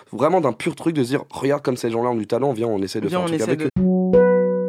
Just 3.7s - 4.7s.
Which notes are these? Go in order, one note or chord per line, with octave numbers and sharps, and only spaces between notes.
F#3
B4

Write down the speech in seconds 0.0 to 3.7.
vraiment d'un pur truc de se dire, regarde comme ces gens-là ont du talent, viens, on essaie de Viens, faire un truc avec de- eux.